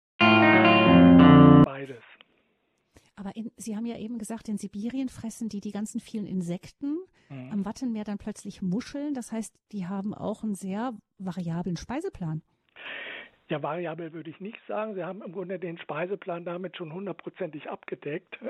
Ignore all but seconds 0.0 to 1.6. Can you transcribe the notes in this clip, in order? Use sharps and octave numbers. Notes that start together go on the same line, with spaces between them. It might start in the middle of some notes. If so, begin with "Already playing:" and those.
A2 F4
D#4
F#3
F4
F2
D3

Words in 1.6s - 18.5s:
beides. Aber in, Sie haben ja eben gesagt, in Sibirien fressen die die ganzen vielen Insekten, mhm. am Wattenmeer dann plötzlich Muscheln. Das heißt, die haben auch einen sehr variablen Speiseplan. Ja, variabel würde ich nicht sagen. Sie haben im Grunde den Speiseplan damit schon hundertprozentig abgedeckt.